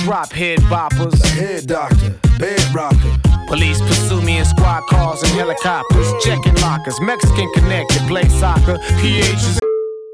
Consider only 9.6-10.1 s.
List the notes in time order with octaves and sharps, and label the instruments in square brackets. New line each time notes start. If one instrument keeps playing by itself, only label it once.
[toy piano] A4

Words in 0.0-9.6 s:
drop head boppers? head doctor, bed rocker. Police pursue me in squad cars and helicopters, checking lockers. Mexican connected, play soccer. PHs